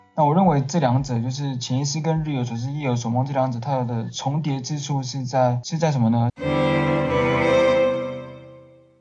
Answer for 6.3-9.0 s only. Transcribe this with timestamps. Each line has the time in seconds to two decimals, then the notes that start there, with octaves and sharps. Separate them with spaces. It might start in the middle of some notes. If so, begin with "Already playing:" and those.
6.39 E2 D3 G3 C5
7.07 E2 C3 G3 B4
7.40 C5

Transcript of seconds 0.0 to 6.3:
那我认为这两者就是潜意识跟日有所思夜有所梦这两者，它的重叠之处是在是在什么呢？